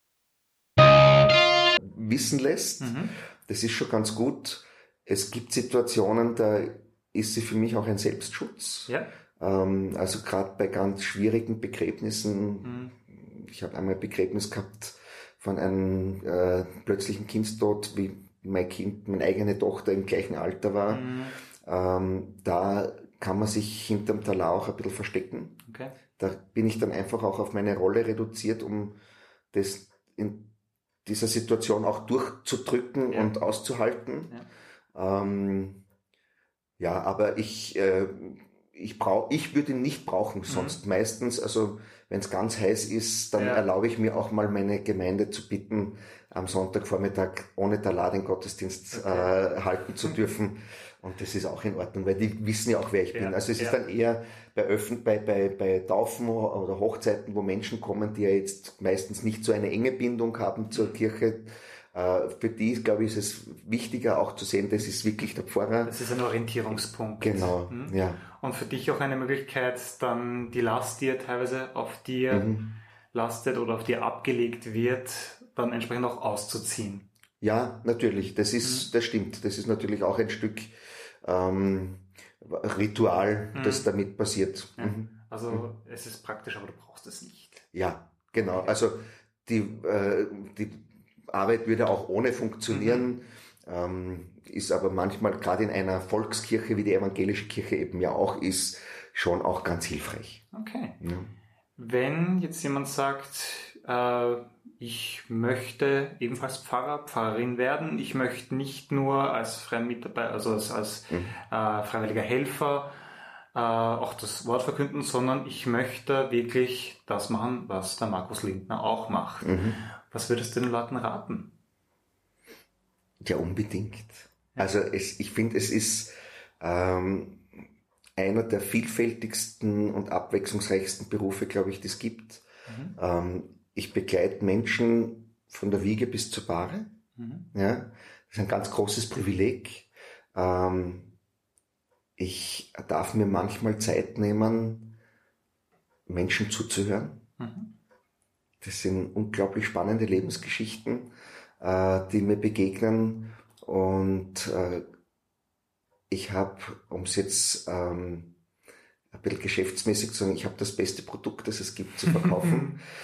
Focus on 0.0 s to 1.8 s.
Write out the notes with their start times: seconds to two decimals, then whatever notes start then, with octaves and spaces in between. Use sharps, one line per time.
0.78 C#2 D#5
1.30 F4 F5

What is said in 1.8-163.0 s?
wissen lässt. Mhm. Das ist schon ganz gut. Es gibt Situationen, da ist sie für mich auch ein Selbstschutz. Ja. Ähm, also gerade bei ganz schwierigen Begräbnissen. Mhm. Ich habe einmal ein Begräbnis gehabt, von einem äh, plötzlichen Kindstod, wie mein Kind, meine eigene Tochter im gleichen Alter war, mhm. ähm, da kann man sich hinterm Talar auch ein bisschen verstecken. Okay. Da bin ich dann einfach auch auf meine Rolle reduziert, um das in dieser Situation auch durchzudrücken ja. und auszuhalten. Ja, ähm, ja aber ich äh, ich brauche, ich würde ihn nicht brauchen, sonst mhm. meistens, also wenn es ganz heiß ist, dann ja. erlaube ich mir auch mal meine Gemeinde zu bitten, am Sonntagvormittag ohne Talar den Gottesdienst okay. äh, halten zu dürfen. Und das ist auch in Ordnung, weil die wissen ja auch, wer ich ja. bin. Also es ja. ist dann eher bei Öffn bei, bei, bei Taufen oder Hochzeiten, wo Menschen kommen, die ja jetzt meistens nicht so eine enge Bindung haben zur. Kirche, äh, für die, glaube ich, ist es wichtiger auch zu sehen, das ist wirklich der Pfarrer. Das ist ein Orientierungspunkt. Genau, mhm. ja. Und für dich auch eine Möglichkeit, dann die Last, die ja teilweise auf dir mhm. lastet oder auf dir abgelegt wird, dann entsprechend auch auszuziehen. Ja, natürlich. Das ist, mhm. das stimmt. Das ist natürlich auch ein Stück ähm, Ritual, mhm. das damit passiert. Ja. Mhm. Also mhm. es ist praktisch, aber du brauchst es nicht. Ja, genau. Also die, äh, die Arbeit würde auch ohne funktionieren, mhm. ähm, ist aber manchmal gerade in einer Volkskirche, wie die evangelische Kirche eben ja auch ist, schon auch ganz hilfreich. Okay. Ja. Wenn jetzt jemand sagt, äh, ich möchte ebenfalls Pfarrer, Pfarrerin werden, ich möchte nicht nur als Mitarbeiter, also als, als mhm. äh, freiwilliger Helfer äh, auch das Wort verkünden, sondern ich möchte wirklich das machen, was der Markus Lindner auch macht. Mhm. Was würdest du den Leuten raten? Ja, unbedingt. Also es, ich finde, es ist ähm, einer der vielfältigsten und abwechslungsreichsten Berufe, glaube ich, die es gibt. Mhm. Ähm, ich begleite Menschen von der Wiege bis zur Bahre. Mhm. Ja, das ist ein ganz großes Privileg. Ähm, ich darf mir manchmal Zeit nehmen, Menschen zuzuhören. Mhm. Das sind unglaublich spannende Lebensgeschichten, äh, die mir begegnen. Und äh, ich habe, um es jetzt ähm, ein bisschen geschäftsmäßig zu sagen, ich habe das beste Produkt, das es gibt, zu verkaufen.